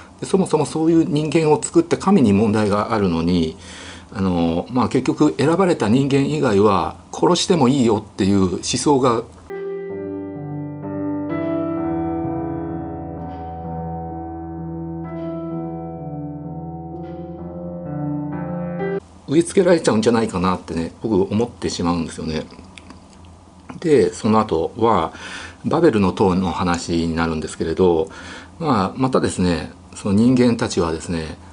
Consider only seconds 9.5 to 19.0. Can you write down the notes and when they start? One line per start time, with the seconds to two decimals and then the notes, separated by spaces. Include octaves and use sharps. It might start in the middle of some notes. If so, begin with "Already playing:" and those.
Already playing: F3 G4
9.90 G2
10.35 D3
10.83 G2
11.29 E3 E4
11.77 E2
12.24 C#3
12.70 E2
13.17 E2
13.64 E2
14.10 E3
14.58 E3
15.04 F3 E4
15.51 E2
15.97 D3
16.44 E2
16.92 F3
17.38 F2
17.86 D3
18.32 F2
18.79 G4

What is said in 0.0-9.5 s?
そもそもそういう人間を作って神に問題があるのにあの、まあ、結局選ばれた人間以外は殺してもいいよっていう思想が